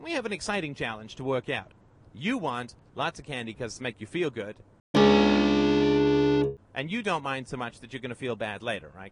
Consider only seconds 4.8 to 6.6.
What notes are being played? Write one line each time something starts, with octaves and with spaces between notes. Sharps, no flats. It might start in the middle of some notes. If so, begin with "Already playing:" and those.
C#2 D4 G#5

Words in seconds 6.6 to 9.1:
and you don't mind so much that you're going to feel bad later, right?